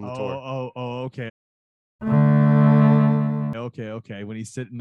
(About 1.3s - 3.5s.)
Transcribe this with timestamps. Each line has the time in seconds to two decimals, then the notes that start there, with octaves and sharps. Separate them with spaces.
2.03 D3 A3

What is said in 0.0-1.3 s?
the Oh, tour. oh, oh, okay,